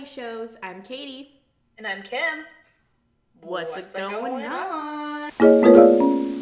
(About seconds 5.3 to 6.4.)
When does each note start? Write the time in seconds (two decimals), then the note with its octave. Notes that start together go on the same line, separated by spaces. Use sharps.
5.40 A#3 E4 G#4 C#5 D#5
5.62 A3 B3 F4 A#4 B4 C#5
5.74 F4 G#4 C#5 D5 F5 E6
6.00 C#4